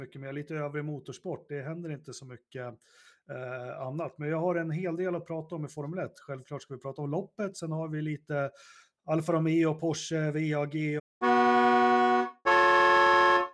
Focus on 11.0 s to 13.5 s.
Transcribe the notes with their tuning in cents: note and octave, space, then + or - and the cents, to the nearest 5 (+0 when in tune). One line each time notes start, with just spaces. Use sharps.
B3 -35 F#4 -5
F4 +30 A4 +0 C#5 +0